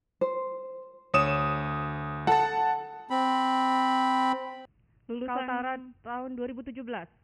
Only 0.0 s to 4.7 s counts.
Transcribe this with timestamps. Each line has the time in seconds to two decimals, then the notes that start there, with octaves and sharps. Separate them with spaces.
0.21 C5
1.14 D2 C#5 D#6 E7
2.27 A4 F#5 A5
3.10 C4 B5